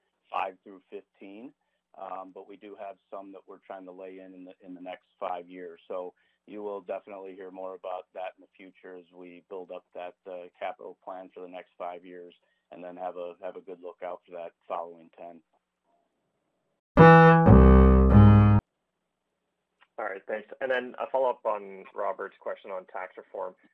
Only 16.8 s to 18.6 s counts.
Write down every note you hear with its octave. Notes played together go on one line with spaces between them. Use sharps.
E3
C2
G#2